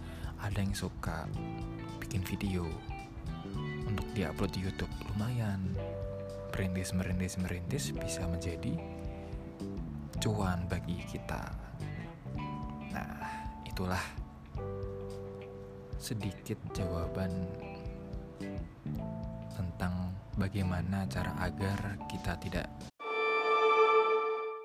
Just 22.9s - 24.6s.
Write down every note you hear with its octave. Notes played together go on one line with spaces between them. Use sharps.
A4 D6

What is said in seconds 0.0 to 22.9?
Ada yang suka bikin video untuk diupload di YouTube lumayan. Merintis, merintis, merintis bisa menjadi cuan bagi kita itulah sedikit jawaban tentang bagaimana cara agar kita tidak